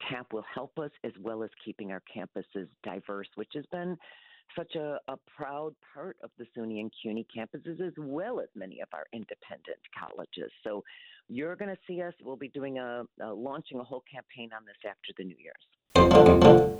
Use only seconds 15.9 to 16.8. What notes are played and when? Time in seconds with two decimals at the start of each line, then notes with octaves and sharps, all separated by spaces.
15.96 F2 C5
16.11 D3 F3
16.26 F2
16.42 D3 F3